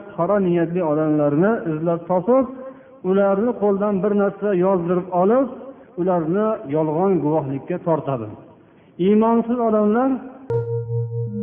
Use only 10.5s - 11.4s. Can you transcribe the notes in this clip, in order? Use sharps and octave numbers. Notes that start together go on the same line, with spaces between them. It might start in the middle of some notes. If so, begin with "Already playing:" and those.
Already playing: A#2 A#4
A#2
G#3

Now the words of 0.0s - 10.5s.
qora niyatli odamlarni izlab topib ularni qo'ldan bir narsa yozdirib olib ularni yolg'on guvohlikka tortadi. Iymonsiz odamlar